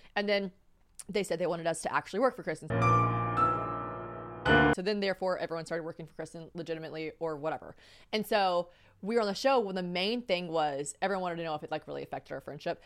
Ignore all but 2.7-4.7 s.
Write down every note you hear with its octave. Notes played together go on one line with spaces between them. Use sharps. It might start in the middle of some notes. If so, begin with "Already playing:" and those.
Already playing: A#1 A#2 A#3 C#4
D6
E6
D2 D3 A#3 F#6